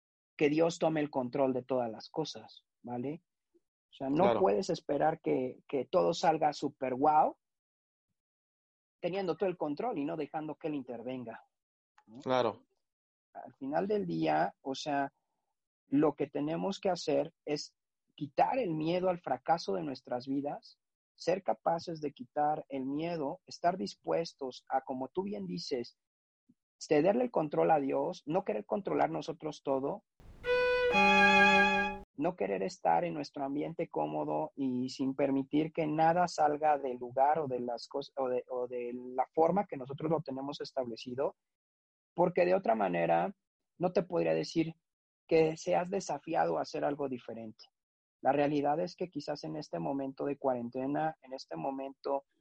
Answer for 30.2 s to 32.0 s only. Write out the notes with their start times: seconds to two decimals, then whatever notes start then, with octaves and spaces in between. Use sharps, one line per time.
30.45 B4
30.92 G3 G#5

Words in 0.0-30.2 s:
que Dios tome el control de todas las cosas, ¿vale? O sea, no puedes esperar que, que todo salga súper wow teniendo todo el control y no dejando que él intervenga. Claro. Al final del día, o sea, lo que tenemos que hacer es quitar el miedo al fracaso de nuestras vidas, ser capaces de quitar el miedo, estar dispuestos a, como tú bien dices, cederle el control a Dios, no querer controlar nosotros todo,